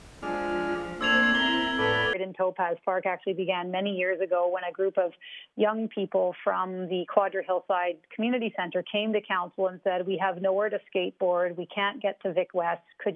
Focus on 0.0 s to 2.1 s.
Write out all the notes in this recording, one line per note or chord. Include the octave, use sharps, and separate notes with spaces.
F3 G#3 D4 F6
A3 A#3 C4 D4 C5 E6 G#6 F7
C4 E4 A#4 G7
A2 B3 A4 B4 D5